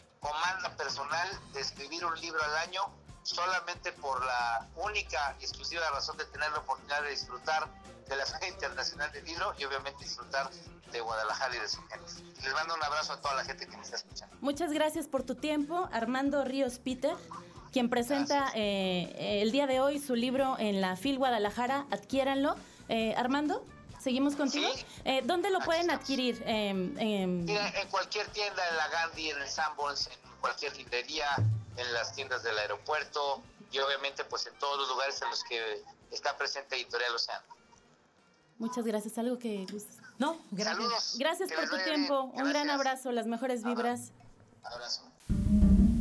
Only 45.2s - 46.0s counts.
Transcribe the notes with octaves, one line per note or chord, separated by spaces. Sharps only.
G3
G#3
G3
A#3